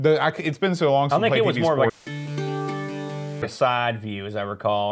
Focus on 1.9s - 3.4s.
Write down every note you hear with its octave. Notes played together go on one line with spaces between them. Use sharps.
D3 A4
D3
G4
D4
G3 A4
D3
D3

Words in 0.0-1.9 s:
The, I it's been so long since I think it was TV more of like